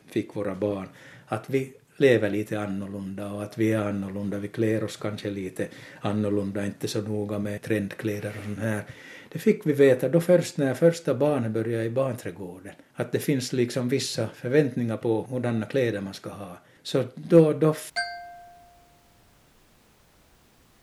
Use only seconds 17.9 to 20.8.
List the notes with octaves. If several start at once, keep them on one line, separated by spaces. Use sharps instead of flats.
F5 G6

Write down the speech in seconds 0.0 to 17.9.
fick våra barn. Att vi lever lite annorlunda och att vi är annorlunda, vi klär oss kanske lite annorlunda, inte så noga med trendkläder och sånt här. Det fick vi veta då först när första barnet började i barnträdgården, att det finns liksom vissa förväntningar på hurdana kläder man ska ha. Så då, då